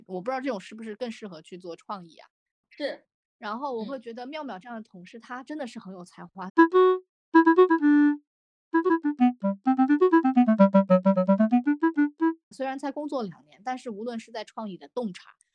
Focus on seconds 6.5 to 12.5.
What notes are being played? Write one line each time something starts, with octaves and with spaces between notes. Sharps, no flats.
E4
F#4
E4
E4
F#4
E4
D4
E4
F#4
E4
D4
B3
G3
C4
C4
D4
F#4
E4
C4
B3
A3
G3
G3
F#3
G3
F#3
G3
A3
B3
D4
E4
D4
E4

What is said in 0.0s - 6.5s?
我不知道这种是不是更适合去做创意啊？是。然后我会觉得妙妙这样的同事，她真的是很有才华。